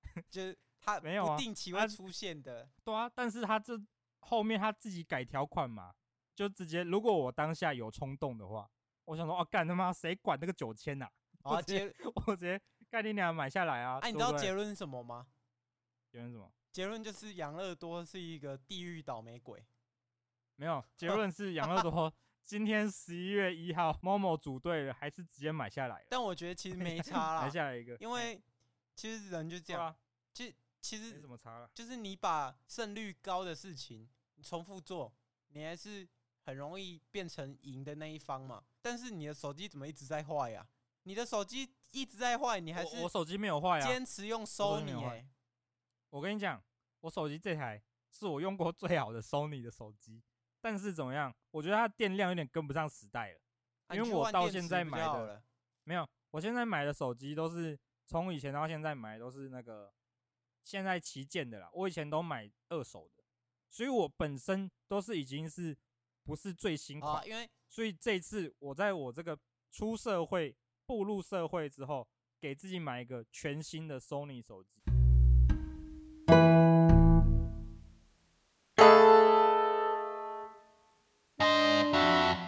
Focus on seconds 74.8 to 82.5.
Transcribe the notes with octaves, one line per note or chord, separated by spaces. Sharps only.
B1
D#4
E3 B4
D1
A3 G#4 A4 B4 D#5 F5
G#2 D4 C5 D#5
F2 F#4 E5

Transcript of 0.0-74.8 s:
就是它没有不定期会出现的。啊对啊，但是它这后面它自己改条款嘛，就直接如果我当下有冲动的话，我想说哦，干他妈谁管那个九千呐？我直接我直接干你俩买下来啊！哎、啊，你知道结论是什么吗？结论什么？结论就是养乐多是一个地狱倒霉鬼。没有结论是养乐多今天十一月一号某某组队了，还是直接买下来了？但我觉得其实没差啦， 买下来一个，因为其实人就这样，其实其实没什么差了，就是你把胜率高的事情你重复做，你还是很容易变成赢的那一方嘛。但是你的手机怎么一直在坏呀？你的手机一直在坏，你还是我手机没有坏啊，坚持用 Sony 哎。我跟你讲，我手机这台是我用过最好的 Sony 的手机。但是怎么样？我觉得它电量有点跟不上时代了，因为我到现在买的没有，我现在买的手机都是从以前到现在买的都是那个现在旗舰的啦。我以前都买二手的，所以我本身都是已经是不是最新款，因为所以这次我在我这个出社会、步入社会之后，给自己买一个全新的 Sony 手机。